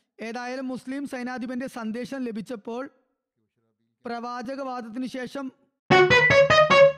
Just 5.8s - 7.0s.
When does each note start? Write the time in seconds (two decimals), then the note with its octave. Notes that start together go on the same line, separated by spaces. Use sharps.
5.92 F#4
6.11 B4
6.31 C#5
6.51 D#5
6.71 C#5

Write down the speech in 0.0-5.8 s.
ഏതായാലും മുസ്ലിം സൈനാധിപന്റെ സന്ദേശം ലഭിച്ചപ്പോൾ പ്രവാചകവാദത്തിനു ശേഷം